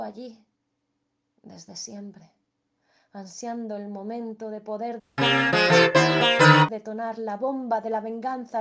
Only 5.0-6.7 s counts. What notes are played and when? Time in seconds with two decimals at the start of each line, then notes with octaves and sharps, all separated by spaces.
5.18 C3 A#3
5.53 F3 G#3
5.68 C3 E3 A4
5.95 D#2 E4 C5
6.21 A#3
6.39 D3 D#3 B4